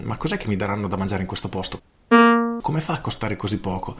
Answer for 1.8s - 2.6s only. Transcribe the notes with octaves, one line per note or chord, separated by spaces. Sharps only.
A#3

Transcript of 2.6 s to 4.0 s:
Come fa a costare così poco?